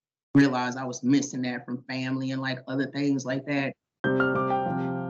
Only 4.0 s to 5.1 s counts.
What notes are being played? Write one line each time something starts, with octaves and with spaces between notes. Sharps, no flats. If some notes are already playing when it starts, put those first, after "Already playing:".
C3 G3 G6
F6
C3 G3 D6
G5
C3 F3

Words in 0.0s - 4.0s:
realized I was missing that from family and like other things like that.